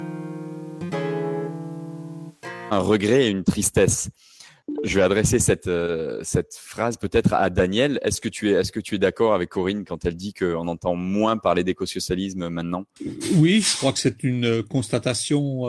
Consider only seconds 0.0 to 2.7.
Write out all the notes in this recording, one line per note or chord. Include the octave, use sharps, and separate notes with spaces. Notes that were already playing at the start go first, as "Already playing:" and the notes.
Already playing: D#3 F3
F3
D3 E3 A3 C#4 E4 G#4
A#2 F3 A#3